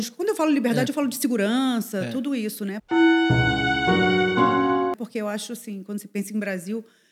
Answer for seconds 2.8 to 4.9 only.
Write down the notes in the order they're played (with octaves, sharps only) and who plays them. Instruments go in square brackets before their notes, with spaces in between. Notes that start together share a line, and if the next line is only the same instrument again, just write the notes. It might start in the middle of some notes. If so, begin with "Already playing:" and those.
[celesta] E4 [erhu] F#5
[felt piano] C#2
[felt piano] G2 F#3 [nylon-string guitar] F#4 A#4
[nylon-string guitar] C#4 F#4 F5 [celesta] C6